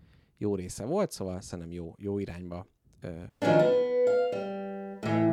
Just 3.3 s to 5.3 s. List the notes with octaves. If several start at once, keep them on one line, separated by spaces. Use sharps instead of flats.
D#3 F3 F#3 C#4 D4
B3
F5
G3
A2 E3